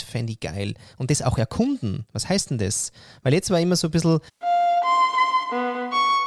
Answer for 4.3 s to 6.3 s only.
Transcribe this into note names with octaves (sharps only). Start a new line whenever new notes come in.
F5
C6
C6
B3
C#6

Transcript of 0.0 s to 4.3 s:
fände ich geil. Und das auch erkunden. Was heißt denn das? Weil jetzt war immer so ein bisschen,